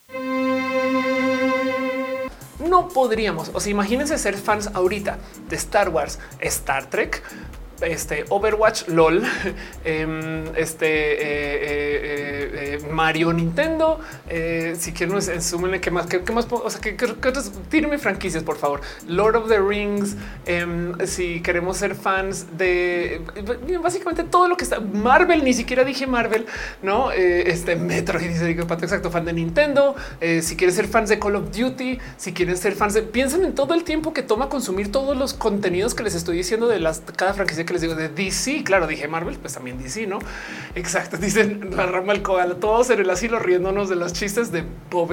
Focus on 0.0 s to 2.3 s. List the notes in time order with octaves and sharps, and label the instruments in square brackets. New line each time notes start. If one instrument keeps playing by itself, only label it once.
[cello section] C4 C5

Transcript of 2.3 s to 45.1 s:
no podríamos. O sea, imagínense ser fans ahorita de Star Wars, Star Trek, este Overwatch, LOL, em, este eh, eh, eh, Mario, Nintendo. si quieren, súmenle que más, que más, o sea, que, tírenme franquicias, por favor. Lord of the Rings. Em, si queremos ser fans de básicamente todo lo que está Marvel, ni siquiera dije Marvel, no este Metro y dice exacto, fan de Nintendo. si quieres ser fans de Call of Duty, si quieren ser fans de piensen en todo el tiempo que toma consumir todos los contenidos que les estoy diciendo de las cada franquicia que les digo de DC. Claro, dije Marvel, pues también DC, no? Exacto. Dicen la rama el cogal, todos en el asilo riéndonos de los chistes de Bob